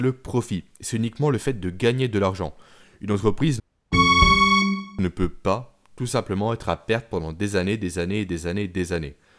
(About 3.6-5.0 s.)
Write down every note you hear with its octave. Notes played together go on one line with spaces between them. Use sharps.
F2 C#6
G3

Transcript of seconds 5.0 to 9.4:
ne peut pas tout simplement être à perte pendant des années, des années, des années, des années.